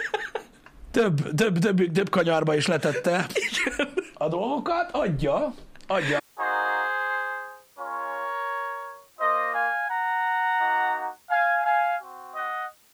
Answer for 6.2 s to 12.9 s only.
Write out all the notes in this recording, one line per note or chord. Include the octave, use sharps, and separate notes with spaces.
A#3 D#4 F#4 G#4 C5
G#3 C#4 F4 A#4 C#5
A#3 F4 C5 D#5
F5 G#5
F#5 A#5
A#3 D#4 F#4
F5 G#5
F5 G#5
C4 F#4
D#5 F#5